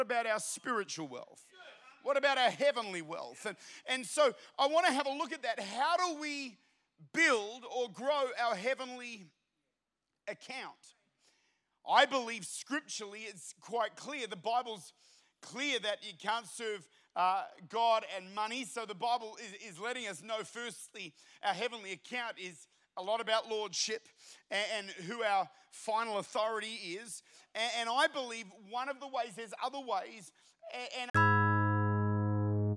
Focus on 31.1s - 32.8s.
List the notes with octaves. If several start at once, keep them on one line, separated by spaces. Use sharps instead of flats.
G#2 B5 E6 G#6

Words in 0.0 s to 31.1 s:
about our spiritual wealth? What about our heavenly wealth? And, and so I want to have a look at that. How do we build or grow our heavenly account? I believe scripturally it's quite clear. The Bible's clear that you can't serve uh, God and money. So the Bible is, is letting us know, firstly, our heavenly account is a lot about lordship and, and who our final authority is. And, and I believe one of the ways, there's other ways and